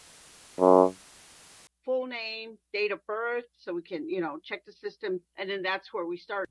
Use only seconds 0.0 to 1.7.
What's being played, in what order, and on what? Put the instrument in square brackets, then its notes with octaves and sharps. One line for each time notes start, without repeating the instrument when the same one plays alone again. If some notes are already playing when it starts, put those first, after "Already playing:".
[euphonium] F#2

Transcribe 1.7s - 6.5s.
full name, date of birth, so we can, you know, check the system. And then that's where we start.